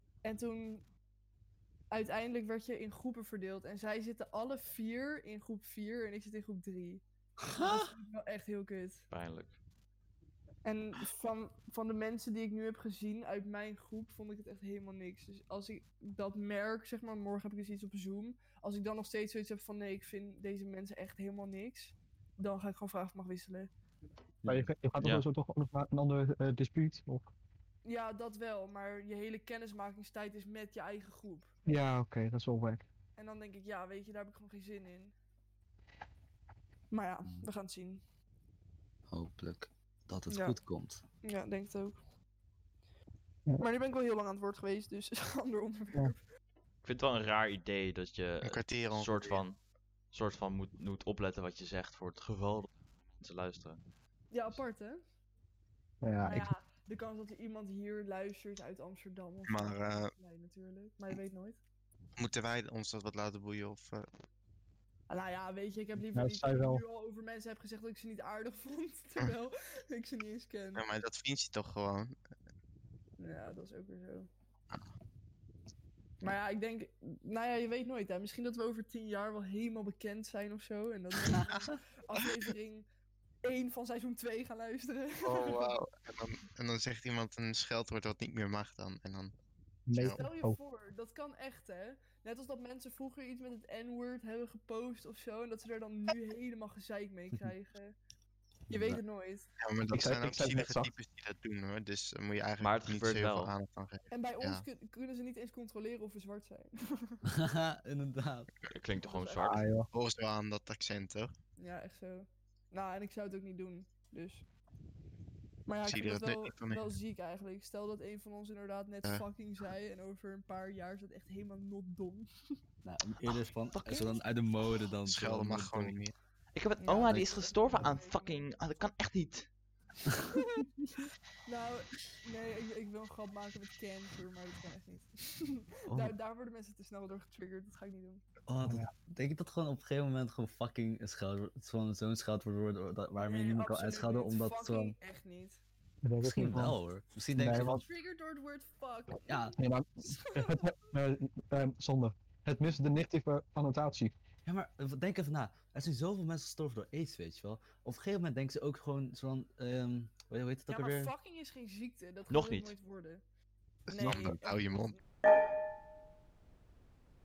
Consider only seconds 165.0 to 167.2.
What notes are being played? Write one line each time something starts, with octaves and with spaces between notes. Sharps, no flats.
D#5 G#5 A5